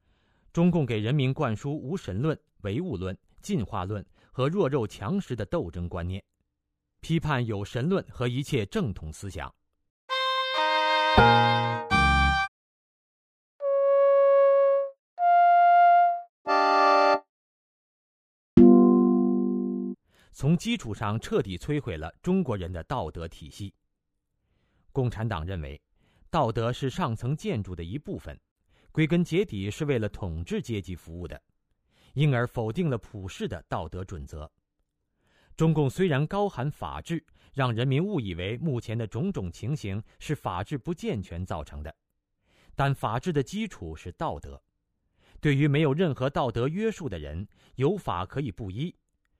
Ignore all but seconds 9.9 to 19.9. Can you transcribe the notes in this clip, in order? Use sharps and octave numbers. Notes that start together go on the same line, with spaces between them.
C5 C6
D#4
A#2 A#4 G#5
C#2 E3 G5 D6
C#5
F5
D4 G4 D5 D#5 F5 A5
G3 B3 F4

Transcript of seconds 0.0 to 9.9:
中共给人民灌输无神论、唯物论、进化论和弱肉强食的斗争观念，批判有神论和一切正统思想，